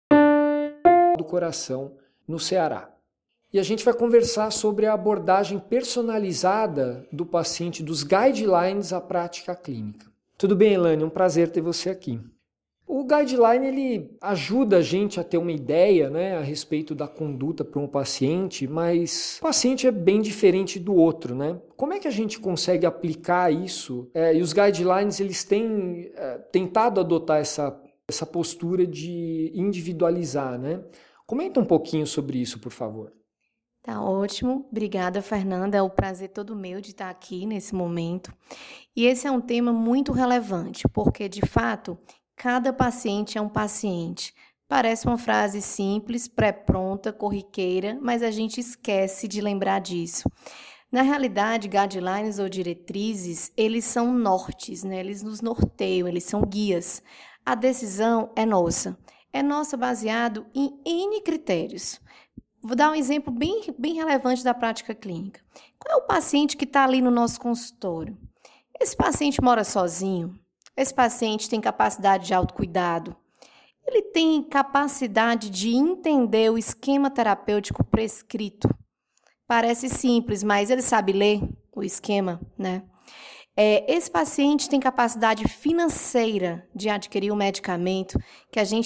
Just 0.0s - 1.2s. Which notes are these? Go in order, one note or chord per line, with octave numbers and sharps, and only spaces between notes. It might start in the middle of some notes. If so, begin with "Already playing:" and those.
D4
F4